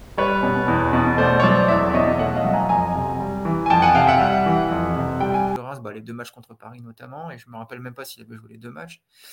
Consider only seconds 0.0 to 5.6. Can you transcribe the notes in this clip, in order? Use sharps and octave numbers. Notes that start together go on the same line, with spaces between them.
G3 B4 C#5
B2
E2
B2
A3 C5 D5
C#5
F#3 C5 D5
E2 D5 E5
D5
B2 C#5 D#5
A3 E5 F#5
D#5 F5
F#3
G#5 A#5
F2 G#5 A#5
C3
G3
E3
G#5
F2 G5 A5
F#5 G#5
C3 F5 G5
E5 F#5
G3
E3
F2
C3
G3 G5
G#5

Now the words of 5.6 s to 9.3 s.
Reims, bah, les deux matchs contre Paris notamment, et je ne me rappelle même pas s'il avait joué les deux matchs.